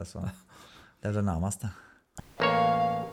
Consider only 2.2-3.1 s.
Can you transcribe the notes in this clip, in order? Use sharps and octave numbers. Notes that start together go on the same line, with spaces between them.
A1 A#3 C#5 F5